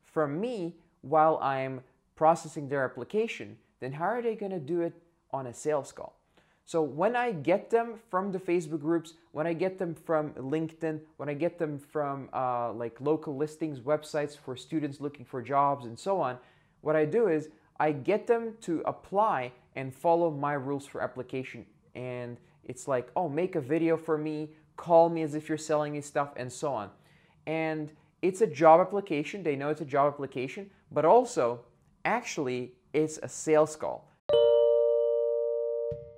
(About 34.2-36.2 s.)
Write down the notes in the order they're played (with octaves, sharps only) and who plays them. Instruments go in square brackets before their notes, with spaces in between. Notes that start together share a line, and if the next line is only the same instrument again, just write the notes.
[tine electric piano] A#4 D5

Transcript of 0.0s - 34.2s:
from me while I'm processing their application, then how are they going to do it on a sales call? So when I get them from the Facebook groups, when I get them from LinkedIn, when I get them from uh, like local listings, websites for students looking for jobs, and so on, what I do is I get them to apply and follow my rules for application. And it's like, oh, make a video for me, call me as if you're selling me stuff, and so on. And it's a job application. They know it's a job application, but also, actually, it's a sales call.